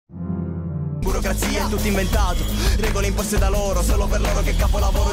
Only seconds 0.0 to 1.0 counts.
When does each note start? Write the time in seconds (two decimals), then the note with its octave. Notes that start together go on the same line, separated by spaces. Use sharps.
0.11 F2 G#2 C3 E3 F3 G3
0.66 D3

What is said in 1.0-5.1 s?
burocrazia. È tutto inventato Regole imposte da loro. Solo per loro che capolavoro